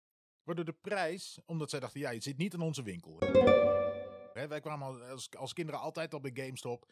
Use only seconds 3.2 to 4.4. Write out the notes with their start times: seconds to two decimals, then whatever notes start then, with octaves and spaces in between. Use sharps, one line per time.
3.22 C#5
3.28 C#4
3.35 C5
3.41 B3
3.47 D5